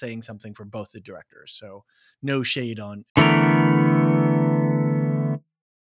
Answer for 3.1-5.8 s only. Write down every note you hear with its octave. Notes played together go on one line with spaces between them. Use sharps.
D3 E3 A3 B3 A#4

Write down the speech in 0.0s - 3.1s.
saying something for both the directors. So no shade on